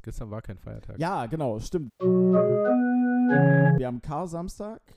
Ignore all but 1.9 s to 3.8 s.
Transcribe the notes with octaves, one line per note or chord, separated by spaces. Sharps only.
B2 F#3 F#4
G#3 G#4
B3 B4
C#3 E3 C#4 C#5